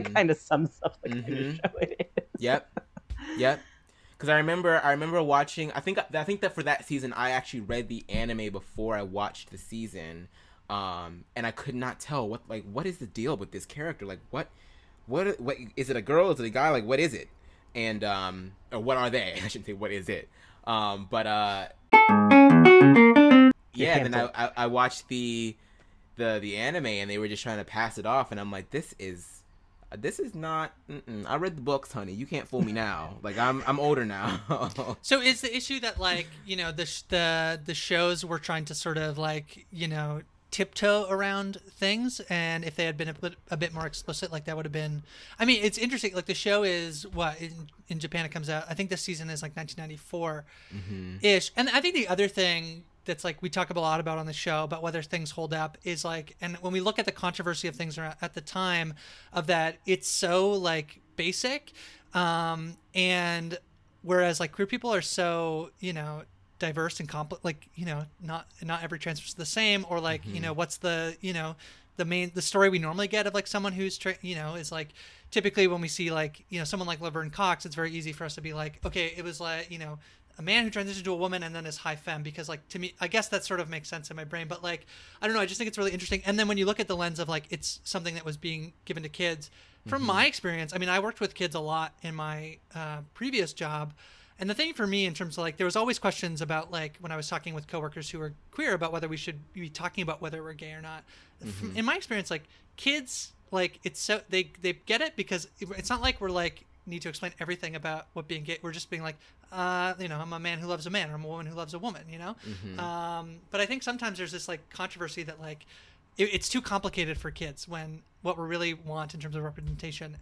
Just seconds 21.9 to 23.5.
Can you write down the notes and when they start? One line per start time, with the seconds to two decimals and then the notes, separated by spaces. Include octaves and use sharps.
21.93 A4
22.09 G#2
22.31 C#4
22.50 E2
22.65 F#4
22.81 C#3
22.96 A#3
23.16 D4
23.31 C4